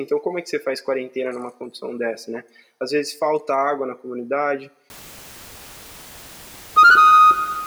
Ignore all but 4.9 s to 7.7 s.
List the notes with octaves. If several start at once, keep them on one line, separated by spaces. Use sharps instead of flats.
D#6
F6
F#6
D#6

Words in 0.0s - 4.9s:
Então, como é que você faz quarentena numa condição dessa, né? Às vezes falta água na comunidade.